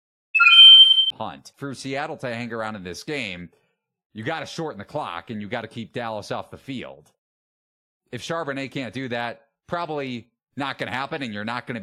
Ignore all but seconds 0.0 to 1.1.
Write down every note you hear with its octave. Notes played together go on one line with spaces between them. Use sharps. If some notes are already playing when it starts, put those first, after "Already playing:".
E7
F6
D#7
G7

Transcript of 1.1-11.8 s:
Hunt. For Seattle to hang around in this game, you got to shorten the clock and you got to keep Dallas off the field. If Charbonnet can't do that, probably not going to happen and you're not going to